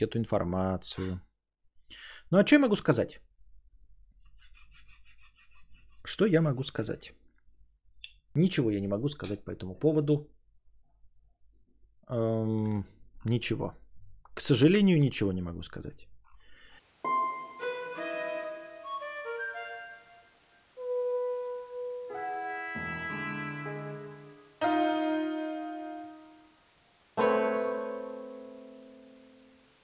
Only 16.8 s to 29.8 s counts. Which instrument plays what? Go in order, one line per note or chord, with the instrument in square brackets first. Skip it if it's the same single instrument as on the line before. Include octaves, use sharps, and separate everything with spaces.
[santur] C6
[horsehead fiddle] B4
E4 D#5
[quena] C#6
D5
A#4
G6
F5
[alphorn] B4
[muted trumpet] E4 [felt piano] G#4 F#5
[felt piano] E1
[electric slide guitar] D3 [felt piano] G#3
[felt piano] G#4 D#5
[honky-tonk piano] D#4 F4
[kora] A3 C4 B4 C#5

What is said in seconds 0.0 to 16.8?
эту информацию. Ну а что я могу сказать? Что я могу сказать? Ничего я не могу сказать по этому поводу. Эм, ничего. К сожалению, ничего не могу сказать.